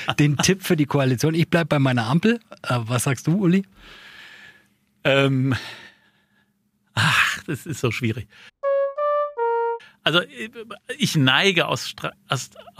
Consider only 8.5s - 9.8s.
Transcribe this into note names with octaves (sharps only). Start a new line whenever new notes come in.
C#5
D5
A#4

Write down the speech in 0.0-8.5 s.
den Tipp für die Koalition? Ich bleibe bei meiner Ampel. Äh, was sagst du, Uli? Ähm, Ach, das ist so schwierig.